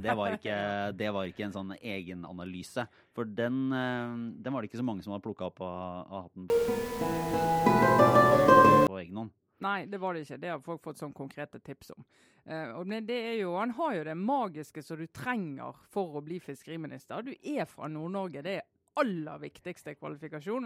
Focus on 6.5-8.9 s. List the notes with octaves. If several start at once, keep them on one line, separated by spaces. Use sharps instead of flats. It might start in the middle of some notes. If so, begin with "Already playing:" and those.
Already playing: A#4
B3
E3
E3
B2 B4
C5
B2 D5
D5
D3 C#5
C5
D3 C5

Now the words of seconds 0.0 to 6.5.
Det var ikke, det var ikke en sånn egenanalyse. For den, eh, den var det ikke så mange som hadde plukka opp av, hatten